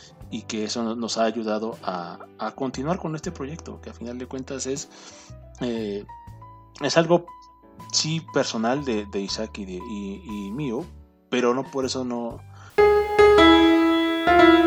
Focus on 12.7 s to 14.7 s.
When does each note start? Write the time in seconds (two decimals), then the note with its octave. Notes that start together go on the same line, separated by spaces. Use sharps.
12.78 G#4
13.19 G#4
13.38 E4
14.27 F4
14.39 E4